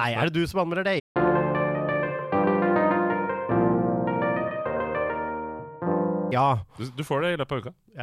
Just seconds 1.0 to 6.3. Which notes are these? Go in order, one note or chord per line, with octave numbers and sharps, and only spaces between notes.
D2 D3 F3 F4
C5
D5
D#5
D5
C5
G2 F3 G4
G4
F4
D#4
F4
A#4
C5
C2 A#2 F3 D5
A#4
D5
D#5
D#5
D#2 D#3 C5
C5
D5
A#4
G2 F3